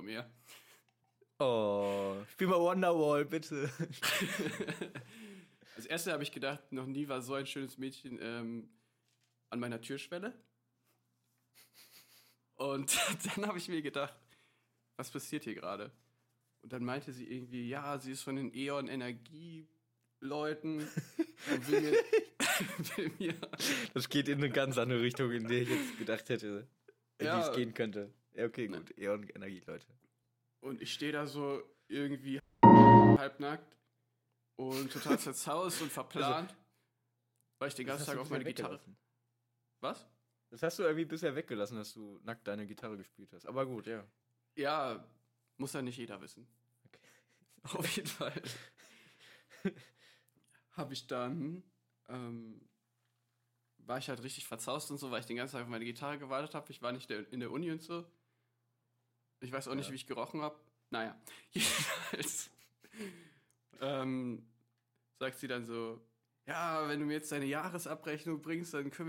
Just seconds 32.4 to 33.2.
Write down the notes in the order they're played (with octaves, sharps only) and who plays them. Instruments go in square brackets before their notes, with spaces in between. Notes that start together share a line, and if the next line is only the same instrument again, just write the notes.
[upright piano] B1 A#2 G#3 C#4 A#5